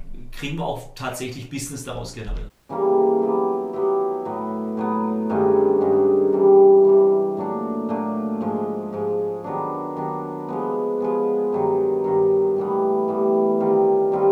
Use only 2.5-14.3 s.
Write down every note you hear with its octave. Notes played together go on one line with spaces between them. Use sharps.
C#3 E3 G3 A#3
F#3 B3 E4 G4
F#3 B3 E4 G4
A2 F#3 B3
A2 F#3 B3
G2 D#3 G#3 C#4
G2 D#3 G#3 C#4
C3 E3 G3
C3 E3 G3
A#2 F#3 A3 D4
A#2 F#3 A3 D4
G#2 F3 G#3
G#2 F3 G#3
D#3 F#3 B3 D4
D#3 F#3 B3 D4
F3 G#3 B3
F3 G#3 B3
G2 D#3 F#3
G2 D#3 F#3
A2 E3 G3 B3
A2 E3 G3 B3
D#3 G3 C4 F4
D#3 G3 C4 F4